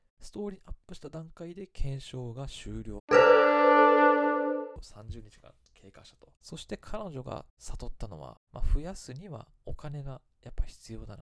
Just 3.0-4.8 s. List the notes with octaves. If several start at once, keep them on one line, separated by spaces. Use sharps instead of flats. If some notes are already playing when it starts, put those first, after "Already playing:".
D4 A4 B4 C5